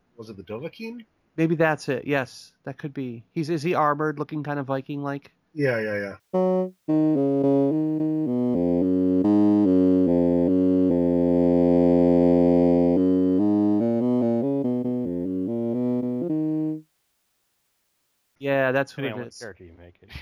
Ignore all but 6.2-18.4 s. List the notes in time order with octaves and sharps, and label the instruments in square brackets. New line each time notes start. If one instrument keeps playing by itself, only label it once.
[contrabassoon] F#3
D#3
C#3
C#3
D#3
D#3
B2
F2
F#2
G#2
F#2
F2
F#2
F2
F#2
G#2
A#2
B2
A#2
C#3
B2
B2
F2
F#2
A#2
B2
B2
F3
D#3